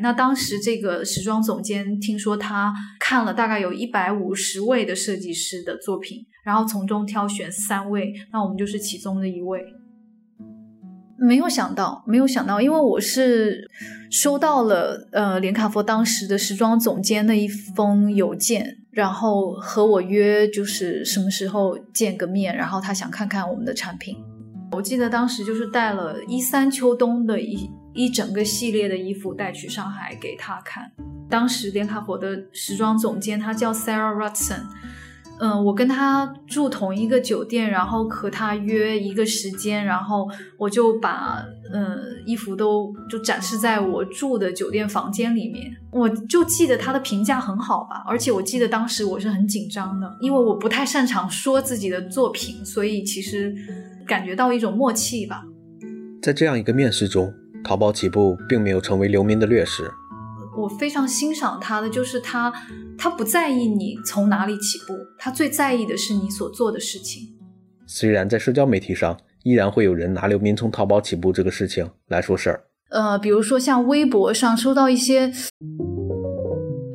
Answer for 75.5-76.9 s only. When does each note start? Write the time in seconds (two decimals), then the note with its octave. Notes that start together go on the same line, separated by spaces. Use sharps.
75.61 D#3
75.79 F#2 F4
75.97 F#2 G4
76.10 F#2 A#4
76.24 C#5
76.33 F#2 C5
76.45 A#4
76.51 D#3 B4
76.69 C3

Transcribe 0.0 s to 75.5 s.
那当时这个时装总监听说他看了大概有一百五十位的设计师的作品，然后从中挑选三位，那我们就是其中的一位。没有想到，没有想到，因为我是收到了呃连卡佛当时的时装总监的一封邮件，然后和我约就是什么时候见个面，然后他想看看我们的产品。我记得当时就是带了一三秋冬的一一整个系列的衣服带去上海给他看。当时连卡佛的时装总监他叫 Sarah Rutson，嗯，我跟他住同一个酒店，然后和他约一个时间，然后我就把嗯衣服都就展示在我住的酒店房间里面。我就记得他的评价很好吧，而且我记得当时我是很紧张的，因为我不太擅长说自己的作品，所以其实。感觉到一种默契吧。在这样一个面试中，淘宝起步并没有成为刘明的劣势。我非常欣赏他的，就是他，他不在意你从哪里起步，他最在意的是你所做的事情。虽然在社交媒体上，依然会有人拿刘明从淘宝起步这个事情来说事儿。呃，比如说像微博上收到一些